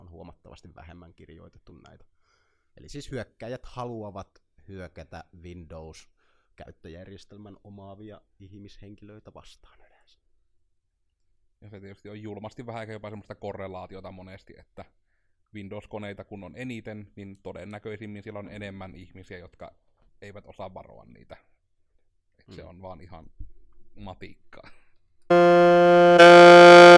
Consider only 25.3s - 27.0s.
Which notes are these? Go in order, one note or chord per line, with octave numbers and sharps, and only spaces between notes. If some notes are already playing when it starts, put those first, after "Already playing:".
Already playing: F3
F3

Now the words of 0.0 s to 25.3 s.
on huomattavasti vähemmän kirjoitettu näitä. Eli siis hyökkäjät haluavat hyökätä Windows-käyttöjärjestelmän omaavia ihmishenkilöitä vastaan yleensä. Ja se tietysti on julmasti vähän ehkä jopa semmoista korrelaatiota monesti, että Windows-koneita kun on eniten, niin todennäköisimmin siellä on enemmän ihmisiä, jotka eivät osaa varoa niitä. Et se Mm. on vaan ihan matikkaa.